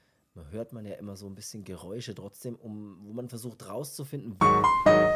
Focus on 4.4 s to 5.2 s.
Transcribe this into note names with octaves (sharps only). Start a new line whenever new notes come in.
G#2 D#3 F#3 C#6
C6
G#2 D#3 F#3 D#5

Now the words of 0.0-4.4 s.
man hört man ja immer so ein bisschen Geräusche trotzdem, um, wo man versucht rauszufinden,